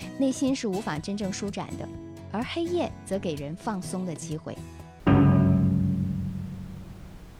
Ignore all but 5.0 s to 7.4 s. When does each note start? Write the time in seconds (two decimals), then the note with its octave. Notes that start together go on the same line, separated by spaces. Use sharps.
5.07 G1 C#2 F#2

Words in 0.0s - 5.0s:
内心是无法真正舒展的，而黑夜则给人放松的机会。